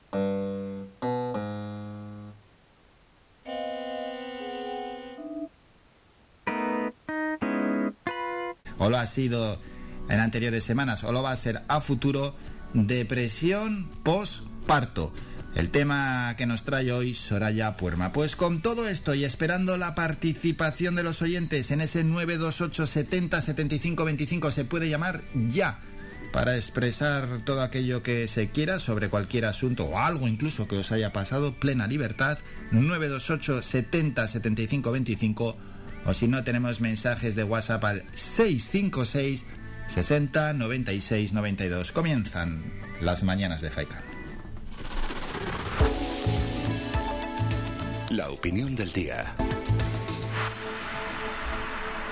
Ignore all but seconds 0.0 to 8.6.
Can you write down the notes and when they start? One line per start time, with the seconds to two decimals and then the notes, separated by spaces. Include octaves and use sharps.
0.13 G2
1.02 B2
1.35 G#2
3.46 B3 C4 D#5 F5
4.40 G#4 F#5 G5
5.17 D4 D#4 E5
6.47 A3 B3 D#4 A#4 B4
7.09 D#4
7.42 G#3 B3 C#4 D#4 E4
8.07 F4 B4 B5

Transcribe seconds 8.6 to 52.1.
o lo ha sido en anteriores semanas, o lo va a ser a futuro, depresión postparto. El tema que nos trae hoy Soraya Puerma. Pues con todo esto y esperando la participación de los oyentes en ese 928 70 75 25 se puede llamar ya para expresar todo aquello que se quiera sobre cualquier asunto o algo incluso que os haya pasado, plena libertad, 928 70 75 25 o si no tenemos mensajes de WhatsApp al 656 60 96 92. Comienzan las mañanas de Faikan. La opinión del día.